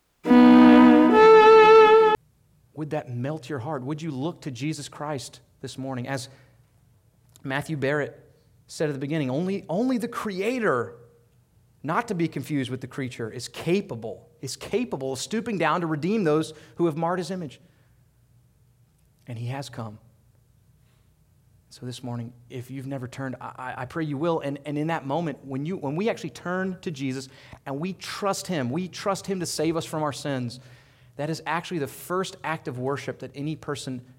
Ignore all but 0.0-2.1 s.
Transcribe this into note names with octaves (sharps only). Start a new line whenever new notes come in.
B3 D#4
A4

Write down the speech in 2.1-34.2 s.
Would that melt your heart? Would you look to Jesus Christ this morning? As Matthew Barrett said at the beginning, only, only the Creator not to be confused with the creature, is capable, is capable of stooping down to redeem those who have marred his image. And he has come. So this morning, if you've never turned, I, I, pray you will. And, and in that moment, when, you, when we actually turn to Jesus and we trust him, we trust him to save us from our sins, that is actually the first act of worship that any person